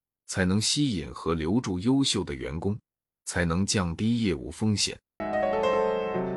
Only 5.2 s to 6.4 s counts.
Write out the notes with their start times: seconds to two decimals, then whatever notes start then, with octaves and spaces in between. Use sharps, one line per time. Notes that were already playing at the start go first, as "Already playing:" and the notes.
Already playing: F#2 D#3 G#3 D#5 E5 F#5
5.33 D#5
5.43 C#5
5.53 A4
5.63 C5
5.73 A4
6.14 C3 F#3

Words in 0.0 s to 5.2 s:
才能吸引和留住优秀的员工。”才能降低业务风险，